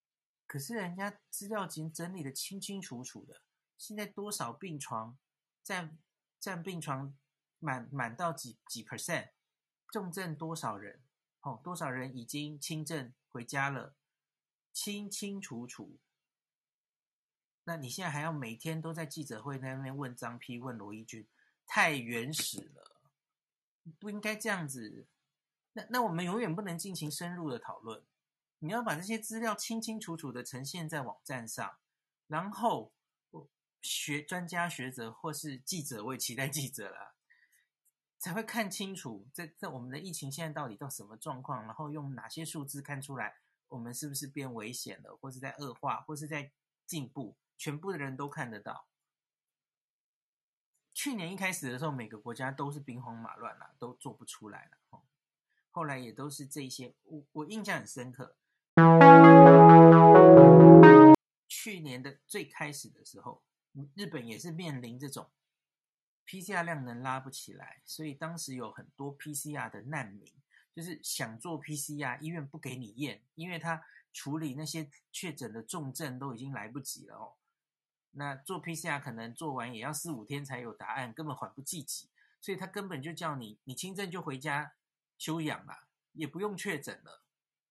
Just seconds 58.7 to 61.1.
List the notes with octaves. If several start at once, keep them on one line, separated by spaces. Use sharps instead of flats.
E3
C#4
G#4
E3
E3
E3
F#3
C#3
C#3
D#4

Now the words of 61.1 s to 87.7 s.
去年的最开始的时候，日本也是面临这种 PCR 量能拉不起来，所以当时有很多 PCR 的难民，就是想做 PCR，医院不给你验，因为他 处理那些确诊的重症都已经来不及了哦。那做 PCR 可能做完也要四五天才有答案，根本缓不济急，所以他根本就叫你，你轻症就回家休养了，也不用确诊了。